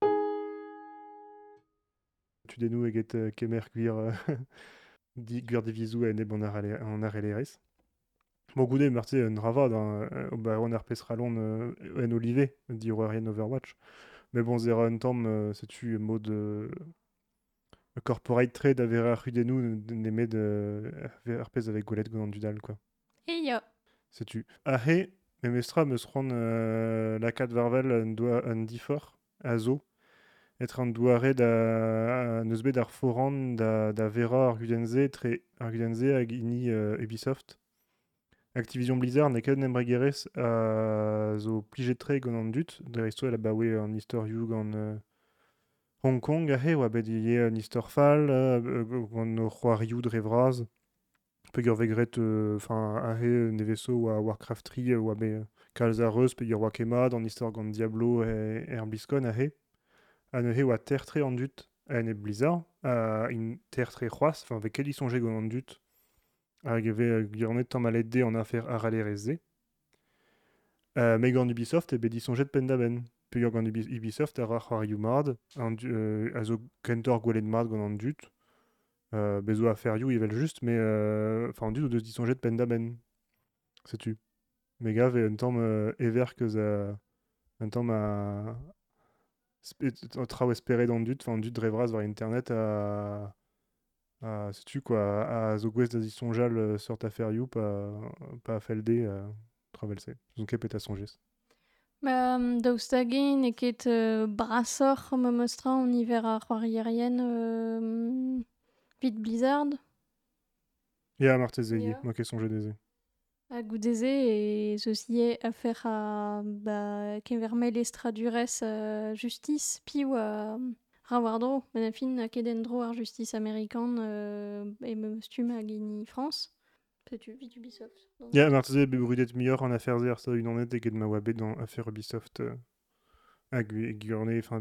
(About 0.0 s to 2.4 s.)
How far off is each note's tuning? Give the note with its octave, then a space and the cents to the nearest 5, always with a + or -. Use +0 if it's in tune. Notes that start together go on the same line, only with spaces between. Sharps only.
D#4 +30 G#4 +0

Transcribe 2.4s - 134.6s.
tudenou eget euh, kemer gwir euh, di, gwir divizou a neb an ar, ar elerez. Bon, goude, marti, un ravad, hein, euh, bah, on a repès ralon euh, en olivé, di rien Overwatch. Mais bon, zera un c'est-tu mode euh, corporate trade avere ar rudenou nemet de repès avec Golette Gonan Dudal, quoi. E ya. C'est-tu. Ahe, memestra me seront euh, la 4 varvel un difor, azo, être un douare da neus bet foran da, vera ar gudenze ini Ubisoft. Activision Blizzard ne ket nembregerez a zo an dut, an istorioù gant Hong Kong a he, oa bet ie an vraz, vegret, uh, he neveso oa Warcraft 3, oa bet kalz a an gant Diablo e, e ar bliskon a he. A ne he oa tertre an dut, a ne Blizzard, a in tertre c'hoaz, enfin, vek ket sonje gant an dut, hag eve gurnet tamm a de an afer ar alereze. Uh, me gant Ubisoft e bet disonjet pen da ben. Pe gant Ubisoft ar ar c'hoarioù mard, an, uh, a zo kentor gwelet mard gant an dut, uh, bezo a ferioù evel just, me uh, enfin, an dut o deus disonjet pen da ben. Setu. Me gav e un tamm uh, ever keuz a... un tamm a... traoù esperet an drevraz war internet a... a setu quoi, a zo gwez da disonjal sort a ferioù pa, pa a felde uh, travelse. Zon ket pet a sonjez. Bah, daoust hag-eñ e ket euh, brasoc'h ma mostra an iver ar c'hoarierien euh, vid Blizzard. Ya, marteze ye, Ya. ma ket sonje deze. A goudeze e zeus ie a fer a ba, kevermel estra durez euh, justice, pi oa ra war dro, ben a fin a ket en dro ar justice amerikan euh, e me stum hag ini France. Setu vid Ubisoft. Ya, marteze be brudet miyor an afer zer, sa un anet eget ma oa bet dans afer Ubisoft euh, gurne, enfin,